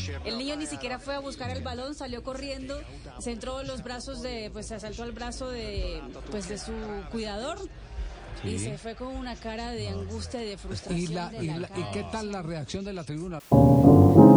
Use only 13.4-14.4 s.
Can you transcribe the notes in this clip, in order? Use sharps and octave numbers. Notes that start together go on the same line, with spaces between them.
E1 D#2 C#3
G1 F#2 D3
C#3 E3 G#3 C4 D#4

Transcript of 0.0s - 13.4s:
El niño ni siquiera fue a buscar el balón, salió corriendo, se entró en los brazos de, pues se asaltó al brazo de, pues de su cuidador y Sí. se fue con una cara de angustia y de frustración. ¿Y, la, de y, la la- y qué tal la reacción de la tribuna?